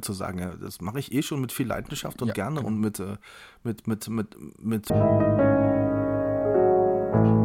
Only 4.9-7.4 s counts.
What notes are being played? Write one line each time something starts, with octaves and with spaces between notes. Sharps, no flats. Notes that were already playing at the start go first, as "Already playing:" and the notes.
Already playing: A1 G#2 D#3 D#4 D#5
E4 E5
D#4 D#5
C#4 C#5
G#4
F#3 F#4
A1 A2 E3